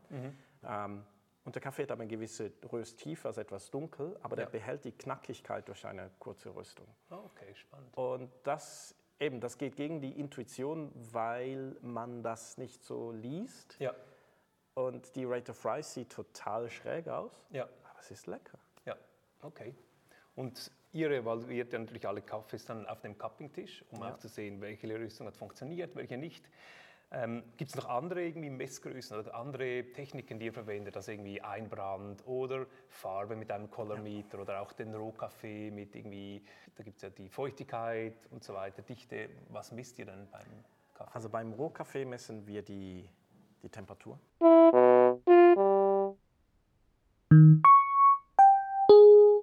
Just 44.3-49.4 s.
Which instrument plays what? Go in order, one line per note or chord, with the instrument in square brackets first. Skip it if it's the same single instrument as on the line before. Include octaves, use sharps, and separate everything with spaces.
[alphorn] E4
B2
F4
G3
[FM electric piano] D#3
C#6
G5
G#4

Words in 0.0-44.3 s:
Mhm. Ähm, und der Kaffee hat aber eine gewisse Rösttiefe, also etwas dunkel, aber der Ja. behält die Knackigkeit durch eine kurze Röstung. Oh, okay, spannend. Und das eben, das geht gegen die Intuition, weil man das nicht so liest. Ja, Und die Rate of Rise sieht total schräg aus, ja, aber es ist lecker. ja, okay. Und ihr evaluiert ja natürlich alle Kaffees dann auf dem Cupping-Tisch, um Ja. auch zu sehen, welche Rüstung hat funktioniert, welche nicht. Ähm, Gibt es noch andere irgendwie Messgrößen oder andere Techniken, die ihr verwendet, also irgendwie Einbrand oder Farbe mit einem Colormeter oder auch den Rohkaffee mit irgendwie, da gibt es ja die Feuchtigkeit und so weiter, Dichte. Was misst ihr denn beim Kaffee? Also beim Rohkaffee messen wir die, die Temperatur.